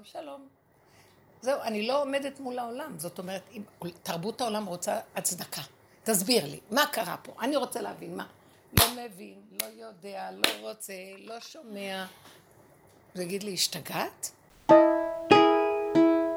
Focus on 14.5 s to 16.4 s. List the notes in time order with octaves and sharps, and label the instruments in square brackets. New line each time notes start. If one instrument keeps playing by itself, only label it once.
[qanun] E4 [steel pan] D#5 A5
[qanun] E4 A#4 [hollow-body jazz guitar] G#4
[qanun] E4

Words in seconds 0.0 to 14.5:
שלום. זהו, אני לא עומדת מול העולם. זאת אומרת, אם תרבות העולם רוצה הצדקה. תסביר לי, מה קרה פה? אני רוצה להבין, מה? לא מבין, לא יודע, לא רוצה, לא שומע. הוא יגיד לי, השתגעת?